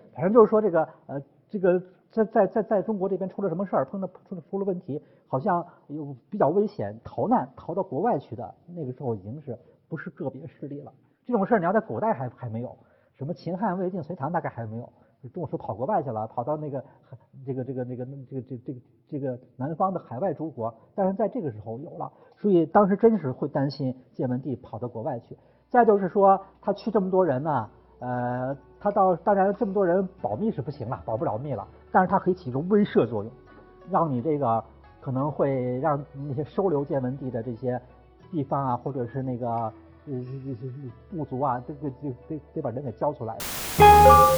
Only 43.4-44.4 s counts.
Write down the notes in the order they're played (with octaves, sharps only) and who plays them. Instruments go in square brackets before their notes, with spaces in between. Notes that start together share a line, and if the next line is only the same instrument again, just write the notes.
[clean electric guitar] D#2 G#4 G#5
[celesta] C5 D6